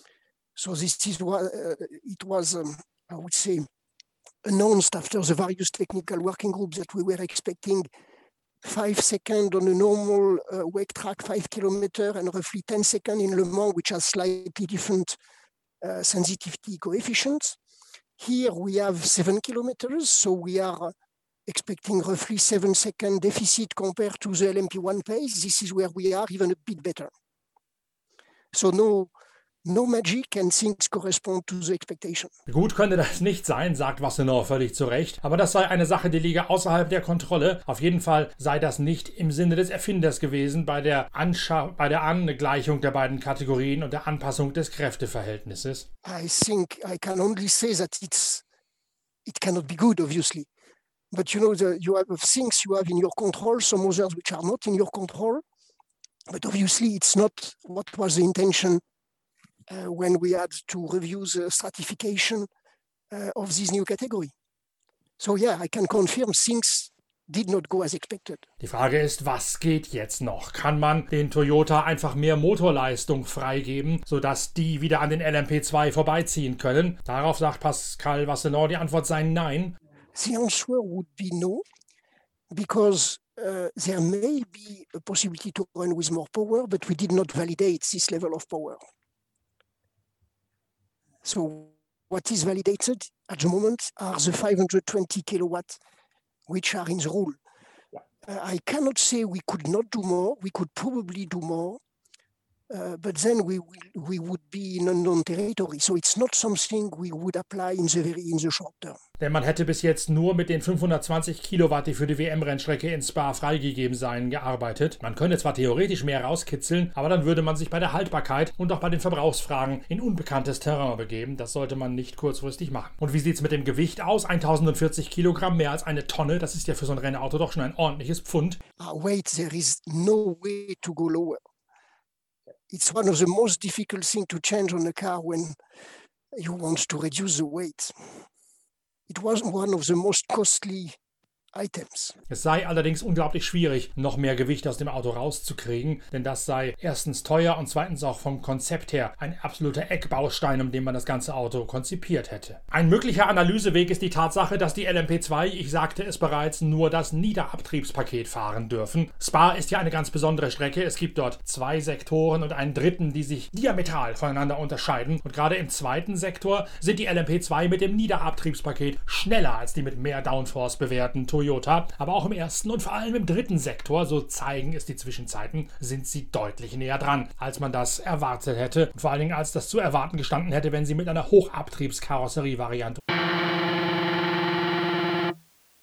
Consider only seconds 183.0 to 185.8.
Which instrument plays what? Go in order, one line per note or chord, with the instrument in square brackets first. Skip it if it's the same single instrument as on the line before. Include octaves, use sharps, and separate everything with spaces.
[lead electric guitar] E3 F3